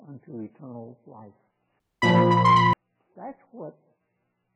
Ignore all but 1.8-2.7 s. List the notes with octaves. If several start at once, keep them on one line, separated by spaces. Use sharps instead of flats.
A#2 F3 B5
B5
C6
B5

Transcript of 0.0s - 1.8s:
unto eternal life.